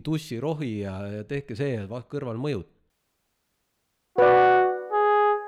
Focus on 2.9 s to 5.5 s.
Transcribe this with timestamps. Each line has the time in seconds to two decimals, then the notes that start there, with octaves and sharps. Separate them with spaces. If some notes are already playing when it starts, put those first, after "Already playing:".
4.18 F#4 B4 D5
4.92 G#4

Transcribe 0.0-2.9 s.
tussirohi ja, ja tehke see kõrvalmõjud.